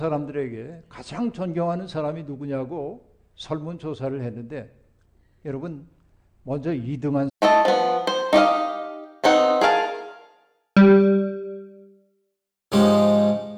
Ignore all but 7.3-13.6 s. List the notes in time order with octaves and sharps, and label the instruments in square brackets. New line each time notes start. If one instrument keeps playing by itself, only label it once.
[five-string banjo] A3 E4 D#5 A5
F3 B3
C5
D#4 G4 D#5 F5
B3 C4 D#4 F#5
G#4 A#4 F5 A5
[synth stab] G3
[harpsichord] G#2 F3 G#3 C#4 D#4 G4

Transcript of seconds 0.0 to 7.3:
사람들에게 가장 존경하는 사람이 누구냐고 설문 조사를 했는데 여러분 먼저 2등한